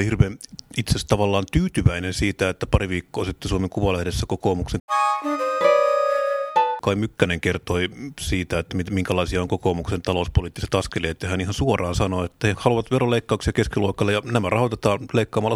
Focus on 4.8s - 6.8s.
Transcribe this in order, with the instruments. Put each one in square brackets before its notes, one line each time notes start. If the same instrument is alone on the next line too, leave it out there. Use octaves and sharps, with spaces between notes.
[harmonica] D#5 G#5 [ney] C#6
[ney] D4 [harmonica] D#5
[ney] C5
[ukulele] B4 D5 [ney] C#5
[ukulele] B4 A5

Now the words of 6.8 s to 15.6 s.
Kai Mykkänen kertoi siitä, että minkälaisia on kokoomuksen talouspoliittiset askeleet. Hän ihan suoraan sanoi, että he haluavat veroleikkauksia keskiluokalle ja nämä rahoitetaan leikkaamalla